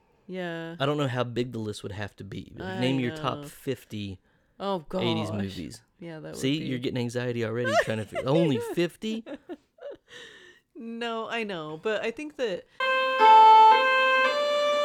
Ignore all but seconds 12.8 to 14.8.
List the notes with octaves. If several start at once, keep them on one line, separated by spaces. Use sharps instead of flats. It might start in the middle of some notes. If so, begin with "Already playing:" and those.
Already playing: C5
A4
C5
D5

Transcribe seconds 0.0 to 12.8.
Yeah. I don't know how big the list would have to be. I Name your top 50 Oh gosh. 80s movies. Yeah, that would See, be... you're getting anxiety already trying to. Only 50? No, I know, but I think that